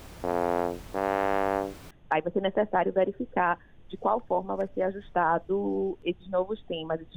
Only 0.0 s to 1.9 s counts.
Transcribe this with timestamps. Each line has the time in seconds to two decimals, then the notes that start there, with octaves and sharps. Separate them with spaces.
0.23 F2
0.94 G2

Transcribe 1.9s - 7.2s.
aí vai ser necessário verificar de qual forma vai ser ajustado esses novos temas, esses